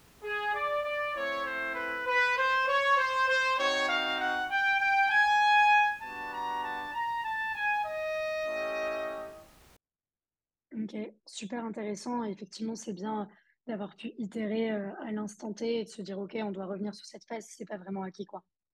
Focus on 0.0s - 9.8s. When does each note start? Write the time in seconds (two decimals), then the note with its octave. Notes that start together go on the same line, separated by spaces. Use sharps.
0.23 G#4
0.54 D5
0.84 D5
1.14 A3 C4 E4 C#5
1.45 C5
1.75 B4
2.06 B4
2.36 C5
2.67 C#5
2.97 C5
3.27 C5
3.58 C4 D#4 F#4 C#5
3.89 F5
4.19 F#5
4.50 G5
4.80 G5
5.10 G#5
6.01 G3 B3 D4 F#4 A5
6.32 A#5
6.62 A5
6.92 A#5
7.23 A5
7.54 G#5
7.84 D#5
8.44 A3 C#4 E4 G4